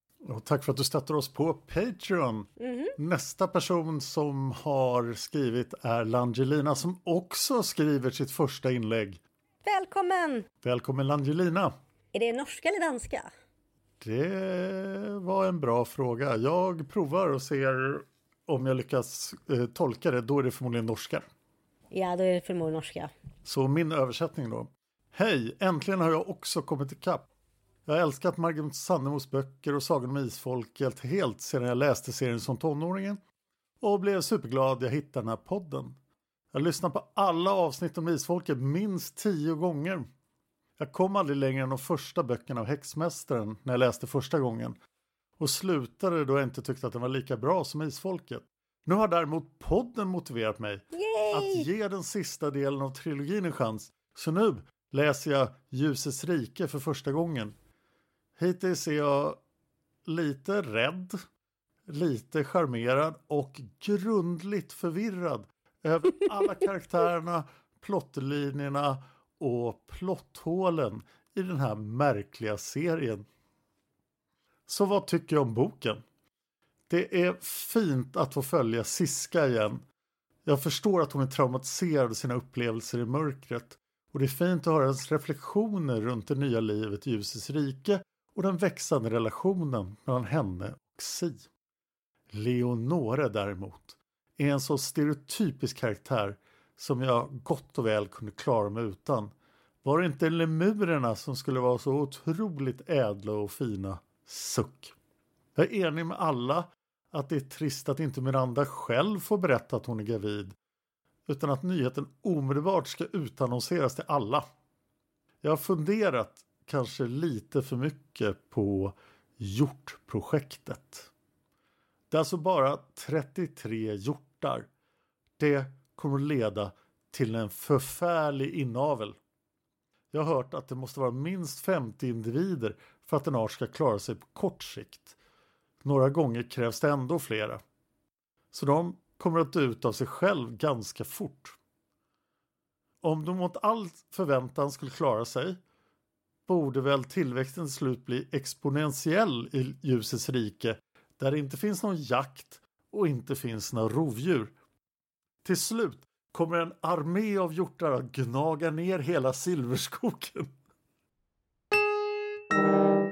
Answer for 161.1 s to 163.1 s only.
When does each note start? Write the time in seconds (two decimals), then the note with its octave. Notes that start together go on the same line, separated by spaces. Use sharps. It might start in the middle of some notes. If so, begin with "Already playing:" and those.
161.72 G#4 E7
162.51 D#3 E3 G3 E6 A#6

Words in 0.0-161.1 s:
Och tack för att du stöttar oss på Patreon. Mm -hmm. Nästa person som har skrivit är Langelina som också skriver sitt första inlägg. Välkommen! Välkommen Langelina! Är det norska eller danska? Det var en bra fråga. Jag provar och ser om jag lyckas eh, tolka det. Då är det förmodligen norska. Ja, då är det förmodligen norska. Så min översättning då. Hej! Äntligen har jag också kommit ikapp. Jag har älskat Margit Sandemos böcker och Sagan om Isfolket helt sedan jag läste serien som tonåringen och blev superglad jag hittade den här podden. Jag har lyssnat på alla avsnitt om Isfolket minst tio gånger. Jag kom aldrig längre än de första böckerna av Häxmästaren när jag läste första gången och slutade då jag inte tyckte att den var lika bra som Isfolket. Nu har däremot podden motiverat mig Yay! att ge den sista delen av trilogin en chans. Så nu läser jag Ljusets rike för första gången. Hittills är jag lite rädd, lite charmerad och grundligt förvirrad över alla karaktärerna, plottlinjerna och plotthålen i den här märkliga serien. Så vad tycker jag om boken? Det är fint att få följa Siska igen. Jag förstår att hon är traumatiserad av sina upplevelser i mörkret. Och det är fint att höra hennes reflektioner runt det nya livet i ljusets rike och den växande relationen mellan henne och Si. Leonore däremot är en så stereotypisk karaktär som jag gott och väl kunde klara mig utan. Var det inte lemurerna som skulle vara så otroligt ädla och fina? Suck. Jag är enig med alla att det är trist att inte Miranda själv får berätta att hon är gravid. utan att nyheten omedelbart ska utannonseras till alla. Jag har funderat kanske lite för mycket på hjortprojektet. Det är alltså bara 33 hjortar. Det kommer att leda till en förfärlig inavel. Jag har hört att det måste vara minst 50 individer för att en art ska klara sig på kort sikt. Några gånger krävs det ändå flera. Så de kommer att dö ut av sig själv ganska fort. Om de mot all förväntan skulle klara sig borde väl tillväxten till slut bli exponentiell i ljusets rike där det inte finns någon jakt och inte finns några rovdjur. Till slut kommer en armé av hjortar att gnaga ner hela silverskogen